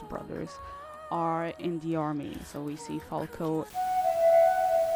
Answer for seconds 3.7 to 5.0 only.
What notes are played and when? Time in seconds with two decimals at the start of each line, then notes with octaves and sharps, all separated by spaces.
3.75 F#5
4.03 E5
4.31 F#5
4.60 E5